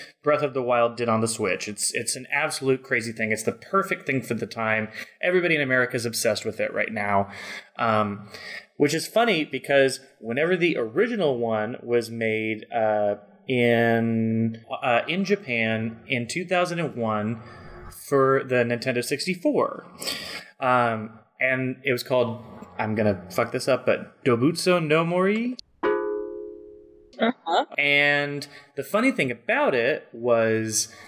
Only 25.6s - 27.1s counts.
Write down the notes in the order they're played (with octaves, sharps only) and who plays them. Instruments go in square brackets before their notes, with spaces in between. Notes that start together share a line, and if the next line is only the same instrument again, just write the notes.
[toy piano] D#4 F4 G#4 A4 C5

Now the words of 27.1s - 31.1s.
Uh-huh. And the funny thing about it was